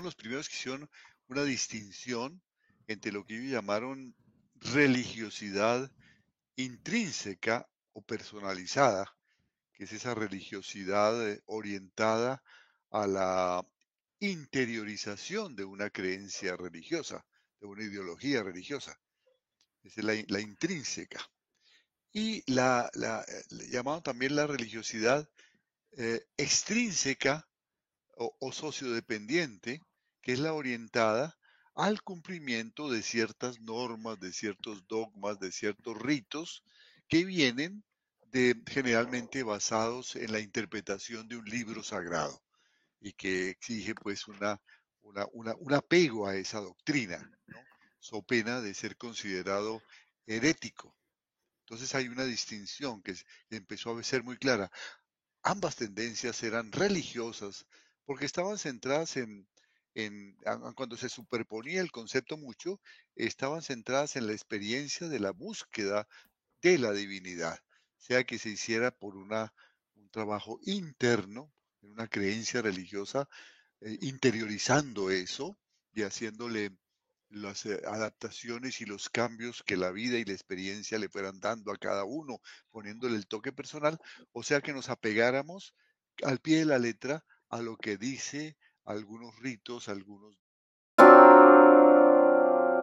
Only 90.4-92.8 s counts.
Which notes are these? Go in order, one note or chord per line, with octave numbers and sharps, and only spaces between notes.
F#3 C4 D4 F4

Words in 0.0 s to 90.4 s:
los primeros que hicieron una distinción entre lo que ellos llamaron religiosidad intrínseca o personalizada que es esa religiosidad eh, orientada a la interiorización de una creencia religiosa, de una ideología religiosa. es la, intrínseca. Y la, la también la religiosidad eh, extrínseca o, o sociodependiente, que es la orientada al cumplimiento de ciertas normas, de ciertos dogmas, de ciertos ritos que vienen generalmente basados en la interpretación de un libro sagrado y que exige pues una, un apego a esa doctrina, so pena de ser considerado herético. Entonces hay una distinción que empezó a ser muy clara. Ambas tendencias eran religiosas porque estaban centradas en, cuando se superponía el concepto mucho, estaban centradas en la experiencia de la búsqueda de la divinidad, sea que se hiciera por una, un trabajo interno, en una creencia religiosa, eh, interiorizando eso y haciéndole las eh, adaptaciones y los cambios que la vida y la experiencia le fueran dando a cada uno, poniéndole el toque personal, o sea que nos apegáramos al pie de la letra a lo que dice algunos ritos, algunos